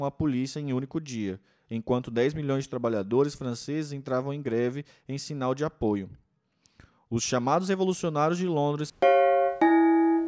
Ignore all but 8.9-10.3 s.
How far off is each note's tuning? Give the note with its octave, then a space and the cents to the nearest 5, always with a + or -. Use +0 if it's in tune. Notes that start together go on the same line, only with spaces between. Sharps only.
G4 -5 C#5 -25 F5 +0
E4 +0 D#5 +0 G#5 +0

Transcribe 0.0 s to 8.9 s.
a polícia em um único dia, enquanto 10 milhões de trabalhadores franceses entravam em greve em sinal de apoio. Os chamados revolucionários de Londres